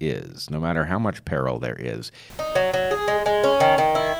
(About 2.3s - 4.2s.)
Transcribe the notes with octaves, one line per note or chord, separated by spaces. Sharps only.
D#4
F#3
F#3
G#4
G#3
G#3
C#4
D#3
D#3
E4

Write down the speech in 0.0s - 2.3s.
is, no matter how much peril there is,